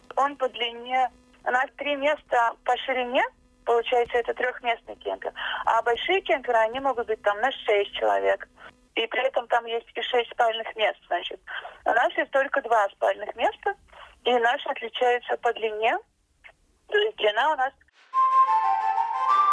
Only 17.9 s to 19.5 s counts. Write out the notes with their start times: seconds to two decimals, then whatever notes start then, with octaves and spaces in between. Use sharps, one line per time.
18.14 C6
18.31 C6
18.47 A5
18.64 G5
18.79 A5
18.96 A#5
19.13 C6
19.29 D6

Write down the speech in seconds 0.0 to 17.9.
Он по длине, у нас три места по ширине, получается, это трехместный кемпер. А большие кемперы, они могут быть там на шесть человек и при этом там есть и шесть спальных мест, значит. У нас есть только два спальных места, и наши отличаются по длине. То есть длина у нас